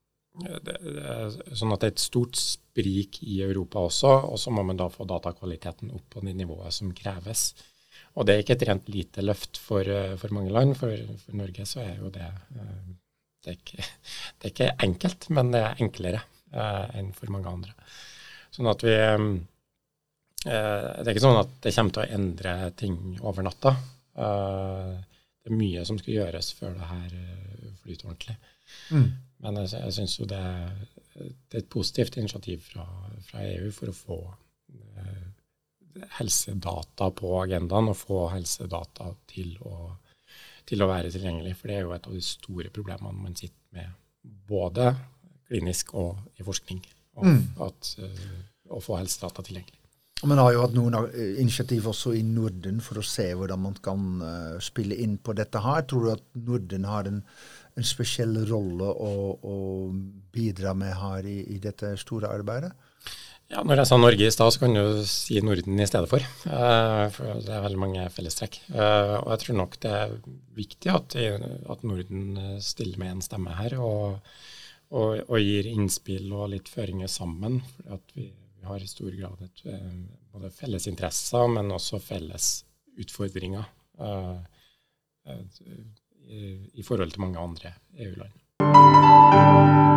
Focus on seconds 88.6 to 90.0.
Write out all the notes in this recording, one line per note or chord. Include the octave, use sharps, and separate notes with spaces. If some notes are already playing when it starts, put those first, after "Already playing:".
Already playing: D3 G3 C6
B5
B5
A5
D3 G3 G5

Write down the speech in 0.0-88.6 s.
det, det sånn at det er et stort sprik i Europa også, og så må man da få datakvaliteten opp på det nivået som kreves. Og det er ikke et rent lite løft for, eh, for mange land. For, for, Norge så er jo det eh, det er, ikke, det er ikke enkelt, men det er enklere eh, enn for mange andre. Sånn at vi eh, Det er ikke sånn at det kommer til å endre ting over natta. Eh, det er mye som skal gjøres før det her flyter ordentlig. Mm. Men jeg, jeg syns jo det, det, er et positivt initiativ fra, fra EU for å få eh, helsedata på agendaen, og få helsedata til å, til å, være tilgjengelig. For det er jo et av de store problemene man sitter med, både klinisk og i forskning. Og, mm. at, uh, å få helsedata tilgjengelig. Man har jo hatt noen initiativ også i Norden for å se hvordan man kan uh, spille inn på dette her. Tror du at Norden har en en spesiell rolle å, å, bidra med her i, i, dette store arbeidet? Ja, Når jeg sa Norge i stad, så kan du si Norden i stedet for. Uh, for det er veldig mange fellestrekk. Og jeg tror nok det er viktig at, at Norden stiller med en stemme her, og, og, og, gir innspill og litt føringer sammen. For at vi, vi har i stor grad et, uh, både felles interesser, men også felles utfordringer. Uh, i forhold til mange andre EU-land.